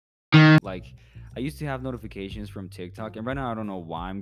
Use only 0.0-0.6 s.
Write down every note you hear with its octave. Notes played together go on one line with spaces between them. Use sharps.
D#3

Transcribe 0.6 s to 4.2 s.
Like I used to have notifications from TikTok, and right now I don't know why I'm